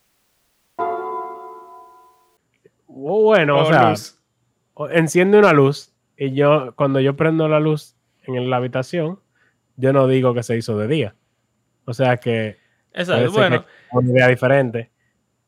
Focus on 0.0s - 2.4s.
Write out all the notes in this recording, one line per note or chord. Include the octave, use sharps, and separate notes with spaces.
F4 F#4 A4 F5 F#5 D#6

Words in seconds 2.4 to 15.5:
O bueno, o, o sea, luz. enciende una luz y yo, cuando yo prendo la luz en la habitación, yo no digo que se hizo de día. O sea que Exacto. Bueno, que una idea diferente.